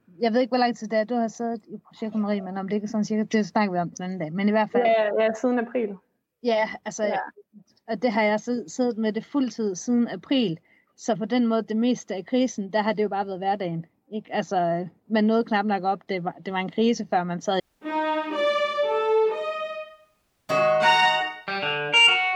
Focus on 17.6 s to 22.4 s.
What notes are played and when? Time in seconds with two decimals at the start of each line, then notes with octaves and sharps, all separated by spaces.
17.84 D#4
18.34 D5
18.85 A4
19.34 D#5
20.49 D#3 G#3 F#4
20.80 F#5 A#5
21.48 G3
21.63 D3
21.94 A#4
22.08 F#4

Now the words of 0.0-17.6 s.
jeg ved ikke, hvor lang tid det er, du har siddet i projektet, Marie, men om det ikke er sådan cirka, det snakker vi om den anden dag. Men i hvert fald... Ja, ja siden april. Ja, altså, ja. og det har jeg siddet med det fuldtid siden april. Så på den måde, det meste af krisen, der har det jo bare været hverdagen. Ikke? Altså, man nåede knap nok op, det var, det var en krise, før man sad